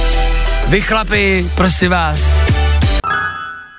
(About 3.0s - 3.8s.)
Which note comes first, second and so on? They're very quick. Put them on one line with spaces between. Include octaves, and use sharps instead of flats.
E6 D#6 G#6 F#6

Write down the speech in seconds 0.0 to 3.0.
Vy chlapi, prosím vás,